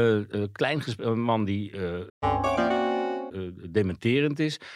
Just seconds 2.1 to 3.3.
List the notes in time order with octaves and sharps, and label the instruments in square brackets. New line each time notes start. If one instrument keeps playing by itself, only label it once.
[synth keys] C#2 G2 [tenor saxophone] D3 [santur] C4 C#4
[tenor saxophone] C#5 [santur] E5 F#5 [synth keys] D6 D7
[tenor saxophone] F3 [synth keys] A#3 D5 [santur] F5
[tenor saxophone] F#4